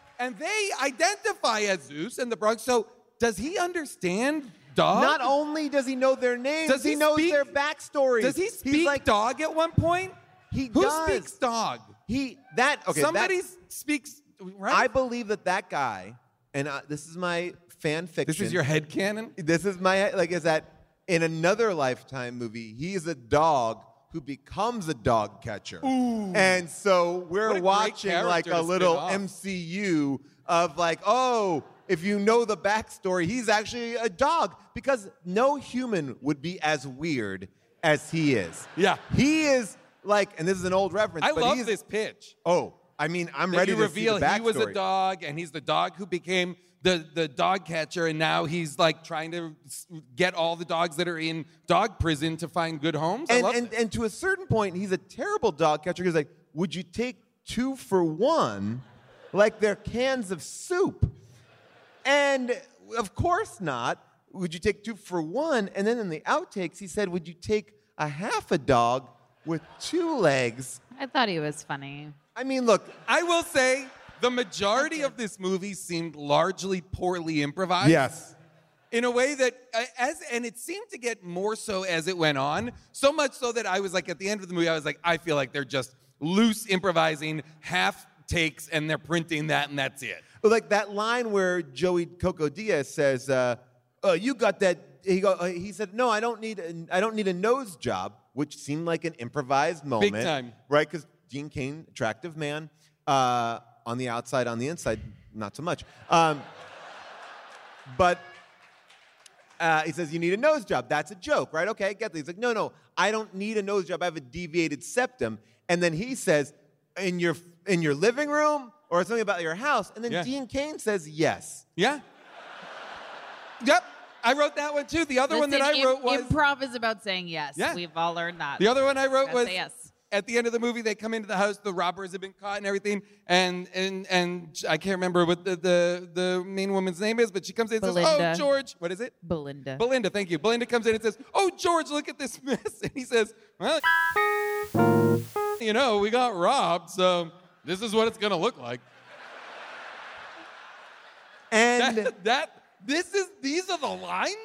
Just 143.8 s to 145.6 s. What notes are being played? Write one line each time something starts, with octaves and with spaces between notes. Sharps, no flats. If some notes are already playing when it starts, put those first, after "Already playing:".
B5 E6 G6 G#6
G#4 D#6 A#6 C#7
A2 D#3 A#3 F4 A#4
G#4